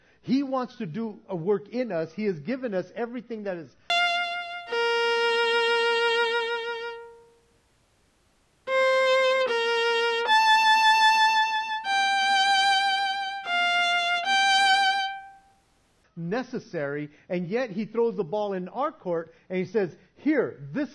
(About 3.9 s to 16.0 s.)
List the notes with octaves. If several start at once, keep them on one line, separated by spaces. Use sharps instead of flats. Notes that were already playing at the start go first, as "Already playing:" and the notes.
Already playing: F5
A#4
C5
A#4
A5
G5
F5
G5